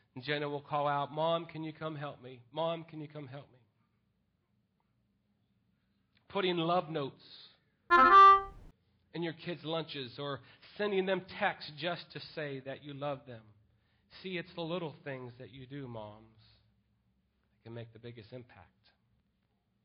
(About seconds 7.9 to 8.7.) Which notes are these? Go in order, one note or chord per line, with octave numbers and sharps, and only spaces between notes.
F4
C4
F4
G4